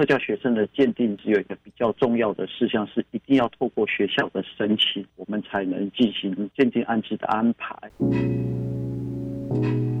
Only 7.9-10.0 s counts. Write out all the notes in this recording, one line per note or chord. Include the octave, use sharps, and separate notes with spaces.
C#2 B2 F#3 C#4 F4
B2 G#3 D#4